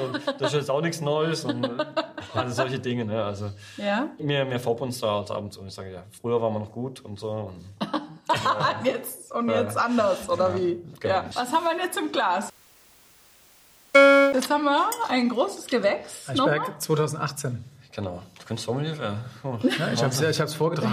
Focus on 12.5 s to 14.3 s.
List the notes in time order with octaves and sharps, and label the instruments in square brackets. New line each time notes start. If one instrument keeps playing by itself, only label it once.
[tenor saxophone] C#4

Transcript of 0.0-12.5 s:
Und das ist jetzt auch nichts Neues und äh, also solche Dinge. Ne? Also Ja? mir, mir uns da halt ab und zu. Ich sage ja, früher waren wir noch gut und so. Und Jetzt und jetzt anders, oder wie? genau. Ja. Was haben wir denn jetzt im Glas?